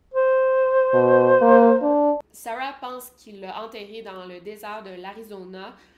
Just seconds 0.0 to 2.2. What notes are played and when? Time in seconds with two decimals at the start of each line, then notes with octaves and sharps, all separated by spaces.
0.14 C5
0.94 B2
1.42 A#3
1.82 D4